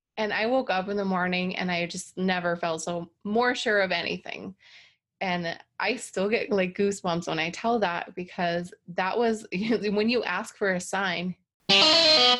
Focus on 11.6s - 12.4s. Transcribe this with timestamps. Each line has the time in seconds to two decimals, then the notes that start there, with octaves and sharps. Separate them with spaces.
11.70 G3
11.82 D#4
11.93 E4
12.05 D#4
12.17 B3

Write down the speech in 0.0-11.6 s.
And I woke up in the morning and I just never felt so more sure of anything. And I still get like goosebumps when I tell that because that was when you ask for a sign,